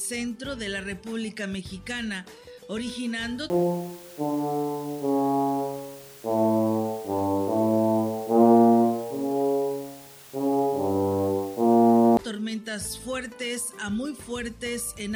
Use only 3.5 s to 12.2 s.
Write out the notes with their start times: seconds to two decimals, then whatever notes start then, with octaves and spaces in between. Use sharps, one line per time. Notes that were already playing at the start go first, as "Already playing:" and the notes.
Already playing: F3
4.19 D3
5.01 C#3
6.24 A2
7.07 G2
7.48 A2
8.29 A#2
9.12 C#3
10.35 C#3
10.75 G2
11.58 A#2